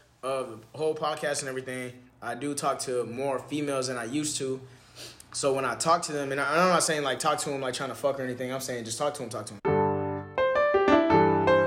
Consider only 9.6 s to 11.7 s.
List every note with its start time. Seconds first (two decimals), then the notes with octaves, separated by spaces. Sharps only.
9.65 G2 D3 G3 A4
10.38 C5
10.55 D5
10.74 G4
10.88 D4
10.92 E4
11.10 G2 E3 G3 A4
11.47 C5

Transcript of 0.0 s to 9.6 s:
of the whole podcast and everything, I do talk to more females than I used to. So when I talk to them, and I, I'm not saying like talk to them like trying to fuck or anything. I'm saying just talk to them, talk to them.